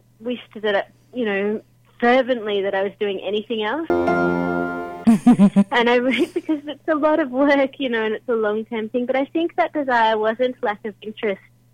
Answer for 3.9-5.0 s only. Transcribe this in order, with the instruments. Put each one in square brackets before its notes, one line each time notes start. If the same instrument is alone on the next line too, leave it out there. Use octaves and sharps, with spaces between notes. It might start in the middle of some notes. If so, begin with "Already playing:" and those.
Already playing: [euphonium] F2 [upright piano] F3 F4
[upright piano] F3 F4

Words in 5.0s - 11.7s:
and I because it's a lot of work, you know, and it's a long term thing. But I think that desire wasn't lack of interest